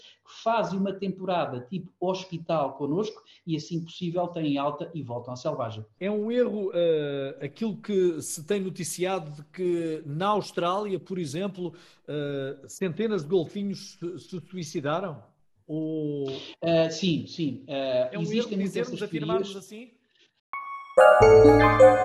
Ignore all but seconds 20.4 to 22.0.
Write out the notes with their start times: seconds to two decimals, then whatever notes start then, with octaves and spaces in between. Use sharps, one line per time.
20.53 C#6
20.97 C5 D5 D#5 F#5 G#5 F6
21.21 G1 A2 A4 C#7
21.44 D4 D5 D#5 G#5
21.59 C6 D6 D#6 G6 A6 C7
21.80 C5 F#5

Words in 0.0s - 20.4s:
que fazem uma temporada tipo hospital connosco e, assim possível, têm alta e voltam ao selvagem. É um erro uh, aquilo que se tem noticiado de que na Austrália, por exemplo, uh, centenas de golfinhos se, se suicidaram? Ou... Uh, sim, sim. é um erro dizermos, afirmarmos assim?